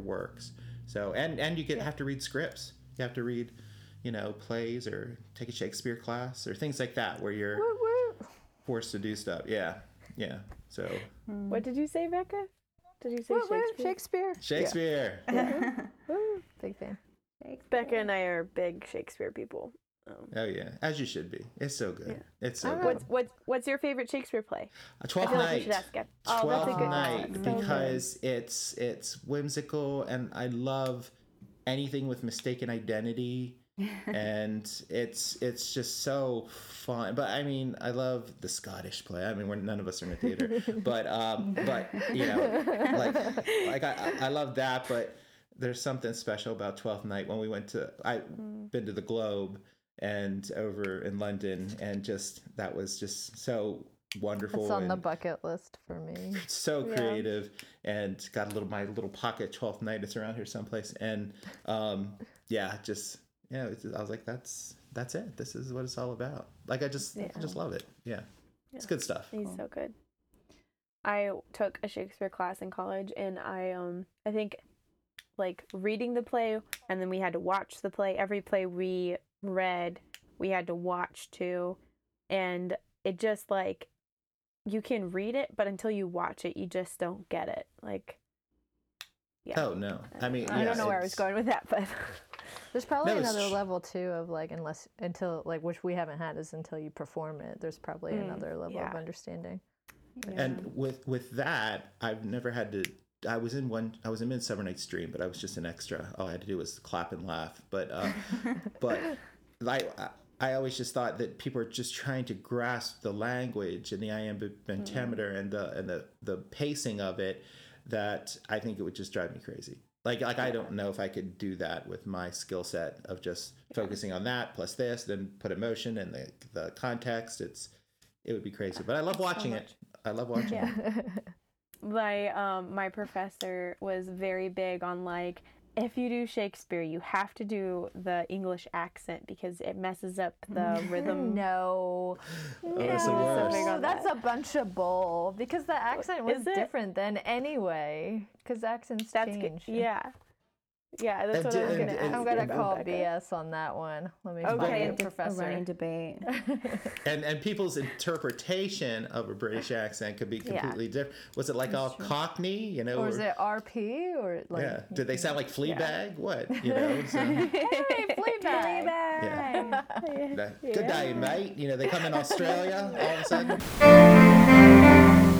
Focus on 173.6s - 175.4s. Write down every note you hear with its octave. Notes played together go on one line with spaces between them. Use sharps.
A2 F3 D4
C4
F2 C3 G3 C4
D4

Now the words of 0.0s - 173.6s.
works. So and and you get have to read scripts. You have to read you know plays or take a shakespeare class or things like that where you're forced to do stuff. Yeah yeah so What did you say, Becca? Did you say Woo, woo, Shakespeare? Shakespeare. shakespeare Big fan. Becca and I are big Shakespeare people. Um, oh yeah as you should be it's so good it's so ah. good What's what's what's your favorite Shakespeare play? A Twelfth I feel like we Night. should ask Gab. Oh, Twelfth Night one. So good. because it's it's whimsical and I love anything with mistaken identity and it's it's just so fun. But I mean, I love the Scottish play. I mean, we're none of us are in a theater, but um, but you know, like like I I love that, but there's something special about Twelfth Night when we went to I've been to the Globe and over in London, and just that was just so wonderful. It's on the bucket list for me. so Yeah. creative, and got a little my little pocket Twelfth Night. It's around here someplace, and um, yeah, just yeah, it's, I was like, that's that's it. This is what it's all about. Like I just I just love it. Yeah, it's good stuff. He's so good. I took a Shakespeare class in college and I um I think like reading the play and then we had to watch the play. Every play we read, we had to watch too. And it just like you can read it, but until you watch it, you just don't get it. Like yeah. Oh no, I mean I yeah, don't know where I was going with that, but There's probably No, another tr- level too of like unless until like which we haven't had is until you perform it. There's probably another level of yeah. understanding. And with with that, I've never had to. I was in one. I was in Midsummer Night's Dream, but I was just an extra. All I had to do was clap and laugh. But uh, but I I always just thought that people are just trying to grasp the language and the iambic pentameter and the and the the pacing of it. That I think it would just drive me crazy. Like like I don't know if I could do that with my skill set of just focusing on that plus this, then put emotion and the the context. It's it would be crazy. But I love watching it. I love watching it. my um my professor was very big on like if you do Shakespeare, you have to do the English accent because it messes up the rhythm. No, Oh, that's the no, worst. big on that's a bunch of bull because the accent was different then anyway. Because accents That's good. change. Yeah, yeah. That's And what di- I was and- gonna and- ask. I'm gonna and- call Becca. BS on that one. Let me Okay. find A a de- a professor. running debate. and and people's interpretation of a British accent could be completely different. Was it like all Cockney? You know, or is it RP or like yeah? Did they sound like Fleabag? What you know? So, hey, Fleabag? Fleabag. yeah. That- Good day, mate. You know, they come in Australia all of a sudden.